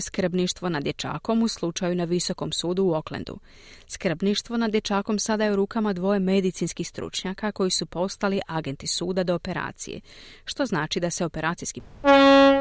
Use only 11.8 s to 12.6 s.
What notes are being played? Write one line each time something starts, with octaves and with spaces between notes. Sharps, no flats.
C#4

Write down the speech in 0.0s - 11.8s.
skrbništvo nad dječakom u slučaju na Visokom sudu u Oklendu. Skrbništvo nad dječakom sada je u rukama dvoje medicinskih stručnjaka koji su postali agenti suda do operacije, što znači da se operacijski